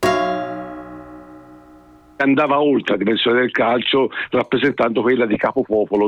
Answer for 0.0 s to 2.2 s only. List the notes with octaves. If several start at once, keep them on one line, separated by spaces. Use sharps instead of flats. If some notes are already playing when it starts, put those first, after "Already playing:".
B1 F#4 C#5 E5 F5